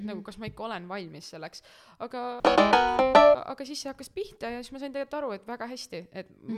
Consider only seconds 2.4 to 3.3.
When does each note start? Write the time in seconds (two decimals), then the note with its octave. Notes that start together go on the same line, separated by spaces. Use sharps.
2.45 E3 G3 B3 C#5
2.58 G#3 E4 G4 D5
2.73 B3 F#4 A#4 B4 G#5
2.99 C4
3.15 D4 D5 E5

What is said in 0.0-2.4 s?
et mhm. nagu kas ma ikka olen valmis selleks. aga,